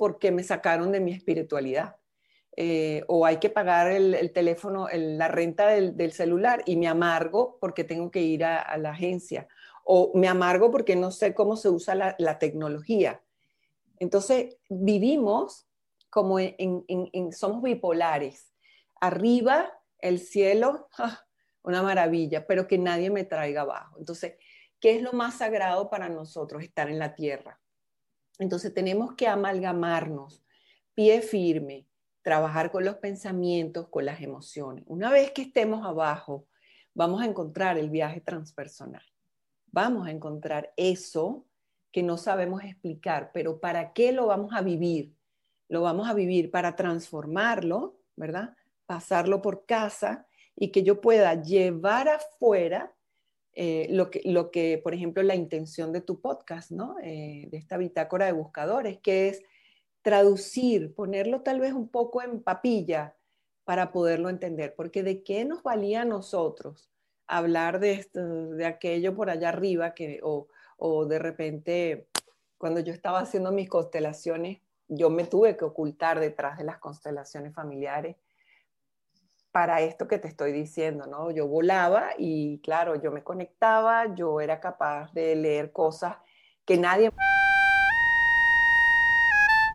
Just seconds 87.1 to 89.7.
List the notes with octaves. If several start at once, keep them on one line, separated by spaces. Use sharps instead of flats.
G5
A#5
G#5
A5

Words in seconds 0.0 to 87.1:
porque me sacaron de mi espiritualidad. Eh, o hay que pagar el, teléfono, la renta del, celular y me amargo porque tengo que ir a, la agencia. O me amargo porque no sé cómo se usa la, tecnología. Entonces, vivimos como en, somos bipolares. Arriba, el cielo, ¡ah! Una maravilla, pero que nadie me traiga abajo. Entonces, ¿qué es lo más sagrado para nosotros? Estar en la tierra. Entonces tenemos que amalgamarnos, pie firme, trabajar con los pensamientos, con las emociones. Una vez que estemos abajo, vamos a encontrar el viaje transpersonal. Vamos a encontrar eso que no sabemos explicar, pero ¿para qué lo vamos a vivir? Lo vamos a vivir para transformarlo, ¿verdad? Pasarlo por casa y que yo pueda llevar afuera eh, lo, que, lo que, por ejemplo, la intención de tu podcast, ¿no? Eh, de esta bitácora de buscadores, que es traducir, ponerlo tal vez un poco en papilla para poderlo entender, porque de qué nos valía a nosotros hablar de esto, de aquello por allá arriba, que, o, o de repente, cuando yo estaba haciendo mis constelaciones, yo me tuve que ocultar detrás de las constelaciones familiares para esto que te estoy diciendo, ¿no? Yo volaba y claro, yo me conectaba, yo era capaz de leer cosas que nadie